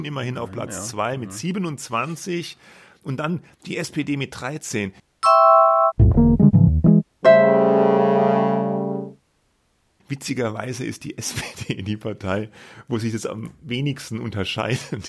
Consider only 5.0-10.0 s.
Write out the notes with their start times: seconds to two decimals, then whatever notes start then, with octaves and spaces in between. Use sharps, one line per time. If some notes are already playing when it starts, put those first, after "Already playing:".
5.23 E5 G5 C6 C#6 E6
5.99 B1 F2 A2
6.14 E1 D3 A#3
6.39 D3 F3 G3 G#3
6.53 G#2 C#3 E3 F3
6.67 D#2
6.84 E3 F#3 G#3
7.25 C#3 G3 A3 C5 E5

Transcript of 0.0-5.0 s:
immerhin auf Platz ja. 2 mit 27 und dann die SPD mit 13.